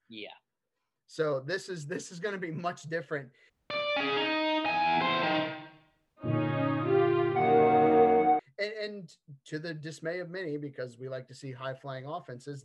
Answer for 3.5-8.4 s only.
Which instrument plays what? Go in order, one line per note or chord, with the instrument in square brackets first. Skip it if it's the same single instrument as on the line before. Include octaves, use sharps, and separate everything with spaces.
[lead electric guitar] D5
C#4 G#4
D#4
E2 G#5
E2 C5
D#3
[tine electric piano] G2 A#2 D3 [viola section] C#4 D#4
[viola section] F4 G4
[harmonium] F#2 A#3 [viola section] D#3 [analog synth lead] F#5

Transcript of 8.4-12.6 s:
and, and, to the dismay of many, because we like to see high flying offenses.